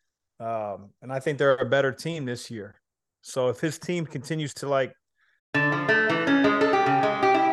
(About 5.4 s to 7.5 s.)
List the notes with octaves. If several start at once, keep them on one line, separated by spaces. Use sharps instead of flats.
D3
F3
A3
E3
C#4
G#3
A4
G4
C#3
G#3
G4
E4